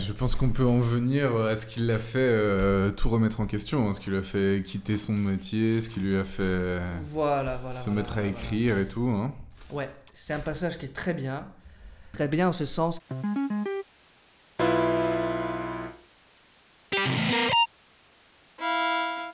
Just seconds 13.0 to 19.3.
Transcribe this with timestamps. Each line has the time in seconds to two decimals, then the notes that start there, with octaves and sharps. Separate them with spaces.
13.11 C3
13.24 G#3
13.36 C#4
13.50 G#3
13.66 G4
14.59 B1 E4 F4 B4 E5
16.93 G4 D5
17.05 C3 F#3
17.17 E2 A2
17.29 B3 A#4
17.50 C5 A#5
18.59 E4 F5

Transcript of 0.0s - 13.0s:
je pense qu'on peut en venir à ce qui l'a fait euh, tout remettre en question, hein, ce qui lui a fait quitter son métier, ce qui lui a fait euh, Voilà, voilà. se voilà, mettre à écrire et tout. Hein. Ouais, c'est un passage qui est très bien. Très bien en ce sens